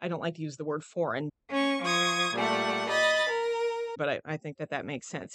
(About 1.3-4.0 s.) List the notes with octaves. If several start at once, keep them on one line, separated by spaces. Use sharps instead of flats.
C#4 C#6
F3 C#6 D#6 G#6
A#2 G3 A3 F#5
D#5 B5 A6
A#4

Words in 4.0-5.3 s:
but I, I think that that makes sense